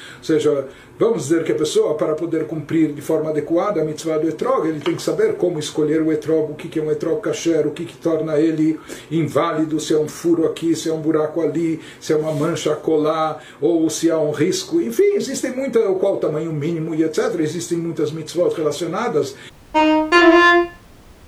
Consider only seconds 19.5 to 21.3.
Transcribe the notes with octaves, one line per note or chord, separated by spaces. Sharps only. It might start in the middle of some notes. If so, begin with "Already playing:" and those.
D#4
F4
E4
F4